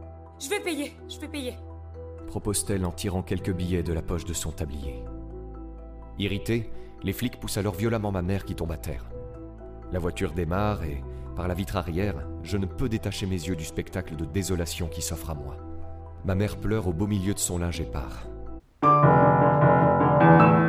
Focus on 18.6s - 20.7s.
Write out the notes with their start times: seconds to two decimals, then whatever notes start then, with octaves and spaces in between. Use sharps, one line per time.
18.82 D3 D6
19.03 F1
19.22 D3
19.41 D3
19.61 F1
19.81 F1
20.00 D3
20.20 E2
20.39 A2 E6